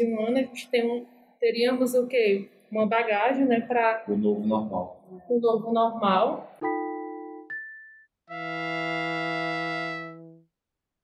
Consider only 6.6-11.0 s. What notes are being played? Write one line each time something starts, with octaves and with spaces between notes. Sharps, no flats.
D#4 F4 A4 G5 B5 B6
A6
E3 E5 F5